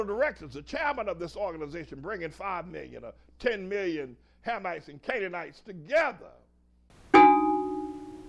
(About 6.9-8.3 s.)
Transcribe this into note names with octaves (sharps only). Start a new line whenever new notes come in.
D4 D#4 F#4 G#5 D#6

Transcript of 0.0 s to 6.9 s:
of directors, the chairman of this organization, bringing 5 million or 10 million Hamites and Canaanites together